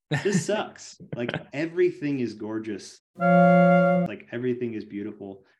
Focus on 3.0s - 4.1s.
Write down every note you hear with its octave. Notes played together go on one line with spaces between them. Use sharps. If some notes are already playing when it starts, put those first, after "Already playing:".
F3 C#5 F5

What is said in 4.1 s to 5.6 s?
Like everything is beautiful.